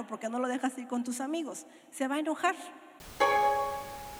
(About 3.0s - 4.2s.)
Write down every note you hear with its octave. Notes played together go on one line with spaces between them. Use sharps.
G#4 C#5 D5 G#5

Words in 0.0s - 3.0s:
porque no lo dejas ir con tus amigos. Se va a enojar,